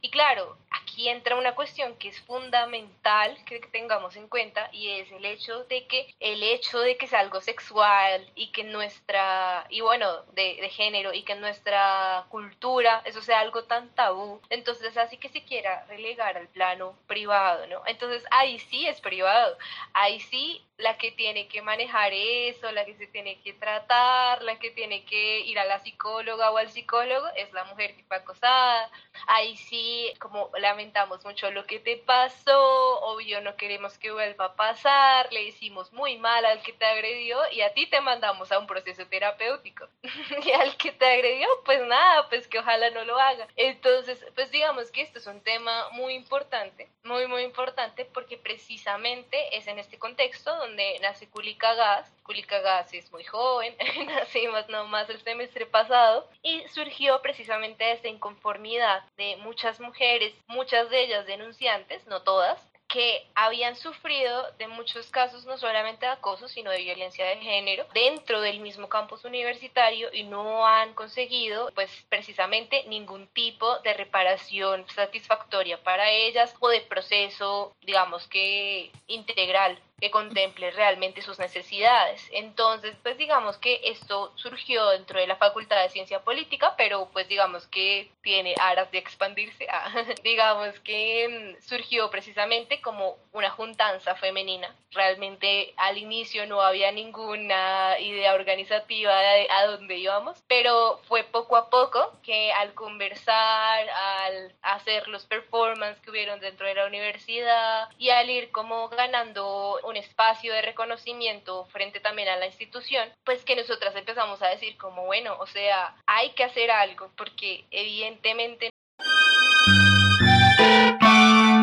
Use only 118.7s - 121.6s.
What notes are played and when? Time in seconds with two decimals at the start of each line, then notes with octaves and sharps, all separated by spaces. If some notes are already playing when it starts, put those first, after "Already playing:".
119.03 D#6 G6
119.67 G2
120.20 F#2 A#2 G5 A6
120.59 A3 A#4 B4
121.02 A3 E5 F#5 C#6 D6